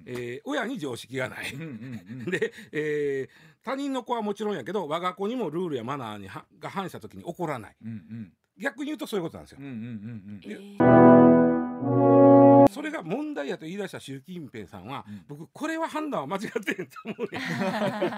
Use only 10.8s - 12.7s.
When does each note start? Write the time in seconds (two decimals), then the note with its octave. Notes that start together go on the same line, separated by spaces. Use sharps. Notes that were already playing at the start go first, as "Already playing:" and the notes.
Already playing: E2 B2 G3 B3 E4
11.81 B2 A#3 C#4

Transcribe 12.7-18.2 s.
それが問題やと言い出した習近平さんは、うん。僕これは判断は間違ってんと思うね